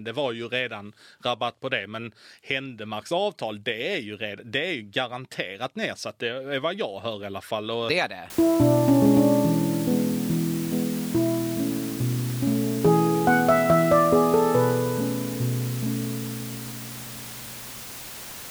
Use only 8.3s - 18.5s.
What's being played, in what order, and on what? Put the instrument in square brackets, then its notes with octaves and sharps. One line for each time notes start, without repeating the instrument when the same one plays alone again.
[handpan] E4
B2 D4
C#4
G#3 C#4
D4
E3
G#3 B3
E3
G#3 B3
B2 E4
A3 C#4
B2
A3 C#4
E3 G#4
B3 F#5
E5
E3 E5
D5
B3 G#4
A4
B2 B4
A3 C#4
B2
A3 C#4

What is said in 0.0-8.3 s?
Det var ju redan rabatt på det, men Händemarks avtal, det är ju, redan, det är ju garanterat nedsatt. Det är vad jag hör i alla fall. Och, Det är det?